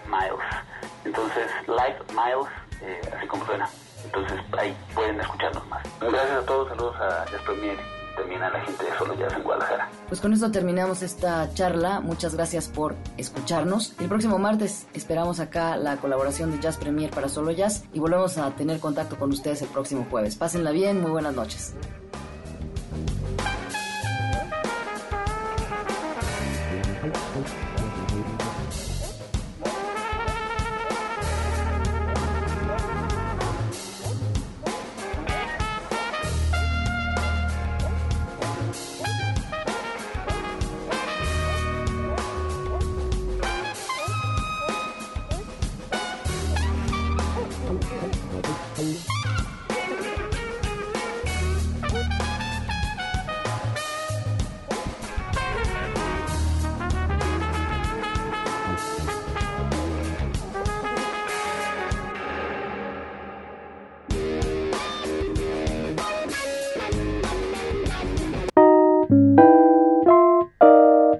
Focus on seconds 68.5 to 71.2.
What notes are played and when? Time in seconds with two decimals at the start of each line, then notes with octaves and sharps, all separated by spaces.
68.57 D#4 F#4 D#5 A#5
69.10 G#2 C#4
69.38 D#4 E4 B4 G5
70.06 F4 E5 C6
70.61 D#4 A#4 D5 D#5 F5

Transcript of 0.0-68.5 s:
Miles. Entonces, Live Miles, eh, así como suena. Entonces, ahí pueden escucharnos más. Gracias a todos, saludos a Jazz Premier y también a la gente de Solo Jazz en Guadalajara. Pues con esto terminamos esta charla. Muchas gracias por escucharnos. El próximo martes esperamos acá la colaboración de Jazz Premier para Solo Jazz y volvemos a tener contacto con ustedes el próximo jueves. Pásenla bien, muy buenas noches.